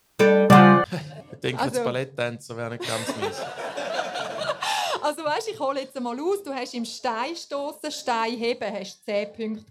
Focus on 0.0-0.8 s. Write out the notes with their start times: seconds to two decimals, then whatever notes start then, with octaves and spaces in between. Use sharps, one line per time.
0.19 G3 D4 A4
0.50 C#3 F3 G3 D5 F#5 C6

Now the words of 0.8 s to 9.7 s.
Ich denke, Also- das Balletttänzer wäre nicht ganz mies. Also weißt, ich hole jetzt mal aus, du hast im Steinstoßen, Steinheben hast 10 Punkte